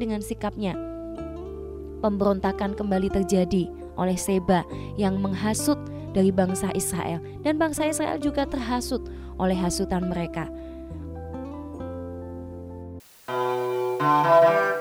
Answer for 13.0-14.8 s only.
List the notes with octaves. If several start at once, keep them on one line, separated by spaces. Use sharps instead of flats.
B2
D3
E3
E3
G3